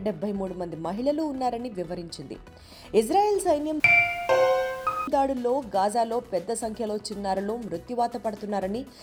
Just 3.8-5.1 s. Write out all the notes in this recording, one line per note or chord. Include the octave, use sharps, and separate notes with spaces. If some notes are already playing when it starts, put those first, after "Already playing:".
F5 D7
C5 F#5
D#6